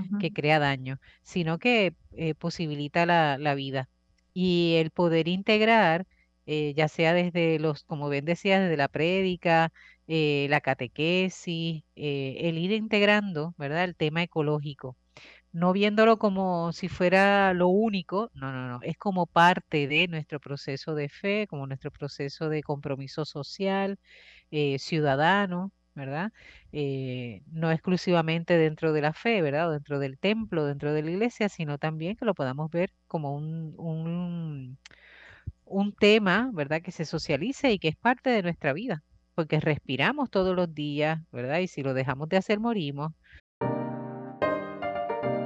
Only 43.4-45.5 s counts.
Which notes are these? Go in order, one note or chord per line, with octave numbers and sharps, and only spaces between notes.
C3 D#3 A#3 D4 A#4 D5
D#3 G3 D4 C5 D#5
D5 F5
D5 F5
A#4 D5
C3 G3 A#3 D#4 D5 F5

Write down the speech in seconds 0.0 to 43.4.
que crea daño, sino que eh, posibilita la, la vida y el poder integrar, eh, ya sea desde los, como bien decía, desde la prédica, eh, la catequesis, eh, el ir integrando, ¿verdad? El tema ecológico, no viéndolo como si fuera lo único, no, no, no, es como parte de nuestro proceso de fe, como nuestro proceso de compromiso social, ciudadano, ¿verdad? Eh, no exclusivamente dentro de la fe, ¿verdad? O dentro del templo, dentro de la iglesia, sino también que lo podamos ver como un, un, un tema, ¿verdad? Que se socialice y que es parte de nuestra vida, porque respiramos todos los días, ¿verdad? Y si lo dejamos de hacer, morimos.